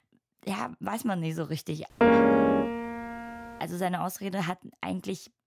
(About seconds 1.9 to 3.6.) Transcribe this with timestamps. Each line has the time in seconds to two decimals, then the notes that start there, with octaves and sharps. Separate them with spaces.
2.00 G2 E3 G#3 A#3 C#4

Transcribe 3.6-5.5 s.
Also seine Ausrede hat eigentlich